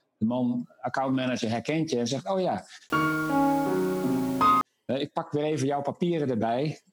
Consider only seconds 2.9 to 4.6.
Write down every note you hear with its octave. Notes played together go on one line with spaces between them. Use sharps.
D#3 C#6 F6
C#4
F#3
C3
C6 D#6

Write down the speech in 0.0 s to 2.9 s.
de man, accountmanager, herkent je en zegt: Oh ja,